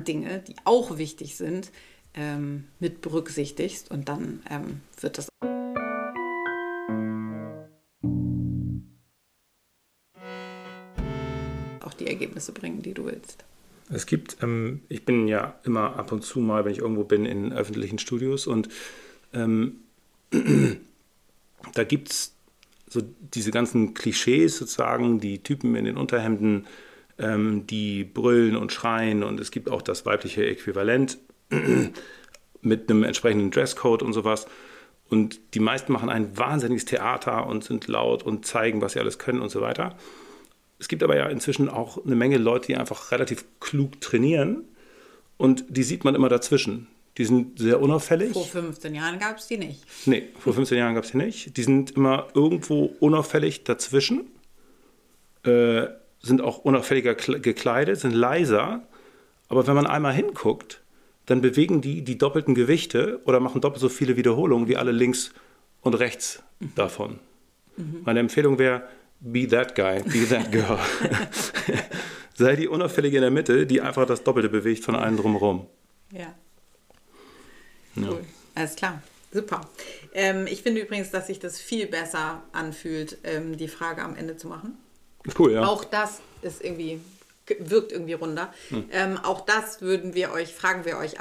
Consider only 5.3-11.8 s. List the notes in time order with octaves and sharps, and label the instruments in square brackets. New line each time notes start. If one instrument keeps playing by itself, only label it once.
[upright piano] B3 C#5
[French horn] A3 [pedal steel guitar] D5 F#5
[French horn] F4 [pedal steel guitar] B5
[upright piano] G6
A2
[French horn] D#3
[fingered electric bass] F1 B2 F#3 D4
[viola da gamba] F#3 B4
[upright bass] D2 G#3 [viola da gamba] C3 A4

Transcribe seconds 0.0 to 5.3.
Dinge, die auch wichtig sind, ähm, mit berücksichtigst und dann ähm, wird das